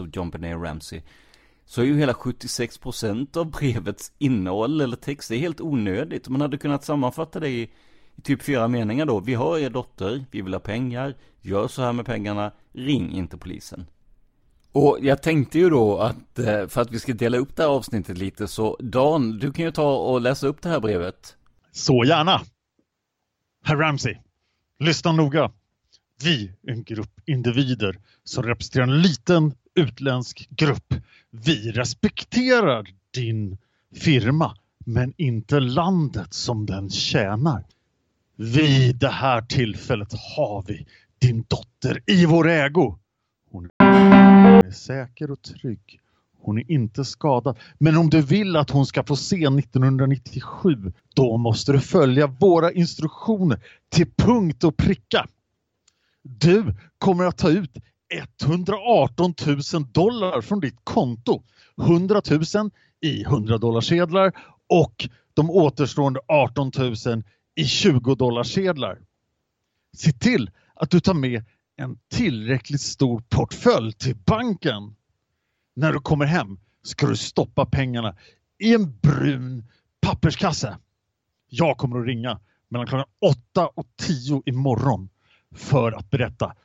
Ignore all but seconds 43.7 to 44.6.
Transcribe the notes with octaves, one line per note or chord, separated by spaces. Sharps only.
G3
G3
A#3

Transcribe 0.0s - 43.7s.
of John Benet Ramsey, så är ju hela 76% av brevets innehåll eller text, det är helt onödigt. Man hade kunnat sammanfatta det i, i typ fyra meningar då. Vi har er dotter, vi vill ha pengar, gör så här med pengarna, ring inte polisen. Och jag tänkte ju då att, eh, för att vi ska dela upp det här avsnittet lite, så Dan, du kan ju ta och läsa upp det här brevet. Så gärna! Herr Ramsey, lyssna noga. Vi är en grupp individer som representerar en liten utländsk grupp. Vi respekterar din firma men inte landet som den tjänar. Vid det här tillfället har vi din dotter i vår ägo. Hon